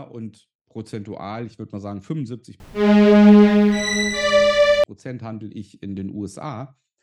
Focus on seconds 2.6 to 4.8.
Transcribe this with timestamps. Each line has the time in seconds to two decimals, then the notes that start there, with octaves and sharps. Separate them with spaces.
2.73 G#3
3.70 B6
4.11 D5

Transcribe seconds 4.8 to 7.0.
Prozent handle ich in den USA,